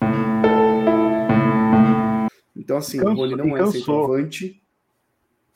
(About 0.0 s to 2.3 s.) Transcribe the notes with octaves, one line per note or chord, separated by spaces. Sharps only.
A2
A4
E4
A2
A2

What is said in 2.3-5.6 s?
Então, assim, Cansou, o Rony não é centroavante.